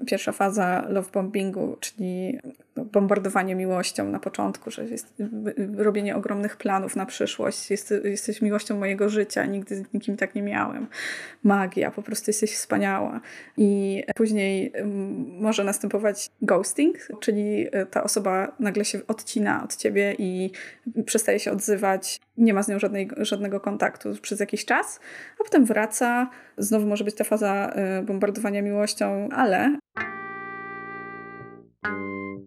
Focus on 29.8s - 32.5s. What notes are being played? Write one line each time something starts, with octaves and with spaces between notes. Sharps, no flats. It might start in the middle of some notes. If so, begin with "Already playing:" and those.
A#1 A3 F4 G4
G2 G#3 C6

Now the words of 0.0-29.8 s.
pierwsza faza love bombingu, czyli bombardowanie miłością na początku, że jest robienie ogromnych planów na przyszłość. Jest, jesteś miłością mojego życia, nigdy z nikim tak nie miałem. Magia, po prostu jesteś wspaniała. I później może następować ghosting, czyli e, ta osoba nagle się odcina od ciebie i przestaje się odzywać, nie ma z nią żadnej, żadnego kontaktu przez jakiś czas, a potem wraca. Znowu może być ta faza e, bombardowania miłością, ale